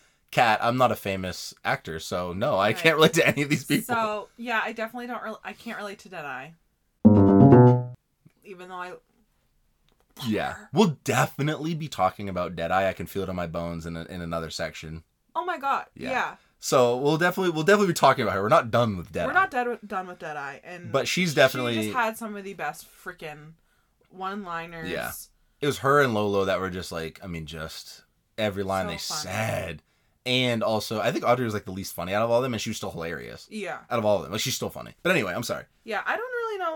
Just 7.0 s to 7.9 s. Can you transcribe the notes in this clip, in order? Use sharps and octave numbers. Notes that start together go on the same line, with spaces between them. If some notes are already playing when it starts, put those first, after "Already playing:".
G#2
G2
G2
C#3
B2